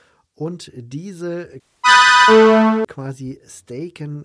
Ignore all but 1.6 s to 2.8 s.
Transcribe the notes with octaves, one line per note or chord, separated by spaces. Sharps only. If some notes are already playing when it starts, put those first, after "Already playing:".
B5 D#6 F#6 G6 A6
A3